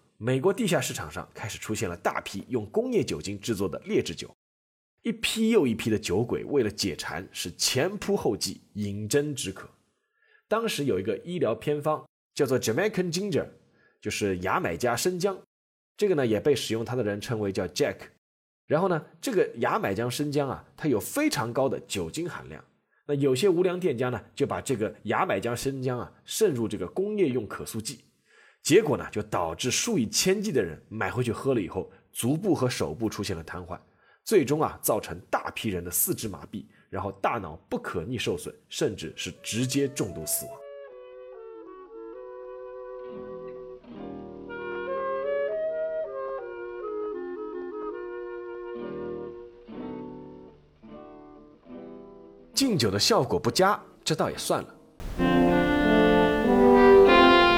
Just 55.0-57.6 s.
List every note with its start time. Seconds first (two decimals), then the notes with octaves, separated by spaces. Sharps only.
55.18 D3 F3 C4
55.49 D4
55.81 F3 A3
56.44 G3 B3
56.75 G4
57.06 A3 C4 F4